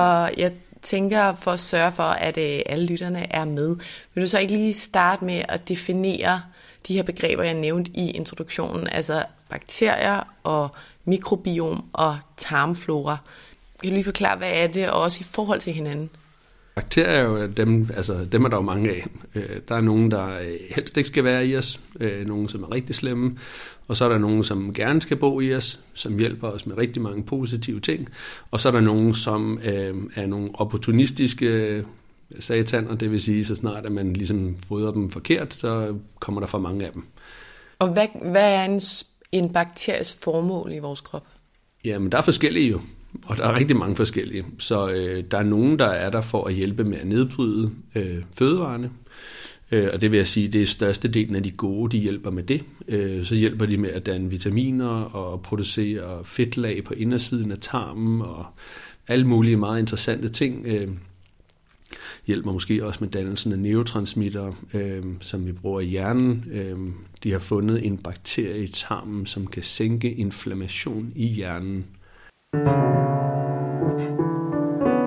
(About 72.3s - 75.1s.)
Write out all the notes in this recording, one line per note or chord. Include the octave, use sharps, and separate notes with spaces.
D3
C#3
B2
C#3
E3
D3
E3
D4
C#4
B3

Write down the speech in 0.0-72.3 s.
og jeg tænker for at sørge for, at øh, alle lytterne er med. Vil du så ikke lige starte med at definere de her begreber, jeg nævnte i introduktionen, altså bakterier og mikrobiom og tarmflora. Kan du lige forklare, hvad er det, og også i forhold til hinanden? Bakterier er jo dem, altså dem er der jo mange af. Øh, der er nogen, der øh, helst ikke skal være i os, øh, nogle som er rigtig slemme, og så er der nogen, som gerne skal bo i os, som hjælper os med rigtig mange positive ting, og så er der nogen, som er nogle opportunistiske sataner, det vil sige, så snart at man ligesom fodrer dem forkert, så kommer der for mange af dem. Og hvad, hvad er en, en bakteries formål i vores krop? Jamen, der er forskellige jo, og der er rigtig mange forskellige. Så øh, der er nogen, der er der for at hjælpe med at nedbryde øh, fødevarene, øh, og det vil jeg sige, det er størstedelen af de gode, de hjælper med det. Øh, så hjælper de med at danne vitaminer og producere fedtlag på indersiden af tarmen og alle mulige meget interessante ting. Øh, hjælper måske også med dannelsen af neurotransmitter, øh, som vi bruger i hjernen. Øh, de har fundet en bakterie i tarmen, som kan sænke inflammation i hjernen